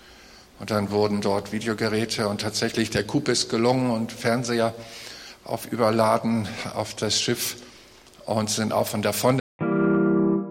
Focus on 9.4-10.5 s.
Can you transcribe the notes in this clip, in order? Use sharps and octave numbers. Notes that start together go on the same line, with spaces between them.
E3 G3 A#3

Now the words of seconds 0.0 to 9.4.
Und dann wurden dort Videogeräte und tatsächlich der Coup ist gelungen und Fernseher auf überladen auf das Schiff und sind auf und davon.